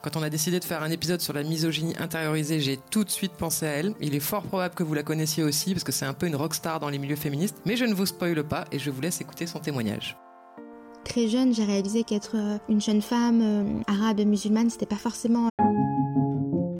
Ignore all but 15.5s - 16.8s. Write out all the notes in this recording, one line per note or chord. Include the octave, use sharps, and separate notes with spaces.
G#3 G#5
C#3
C#3
C#3
C#3
F3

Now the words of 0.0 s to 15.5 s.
Quand on a décidé de faire un épisode sur la misogynie intériorisée, j'ai tout de suite pensé à elle. Il est fort probable que vous la connaissiez aussi, parce que c'est un peu une rockstar dans les milieux féministes. Mais je ne vous spoile pas et je vous laisse écouter son témoignage. Très jeune, j'ai réalisé qu'être euh, une jeune femme euh, arabe musulmane, c'était pas forcément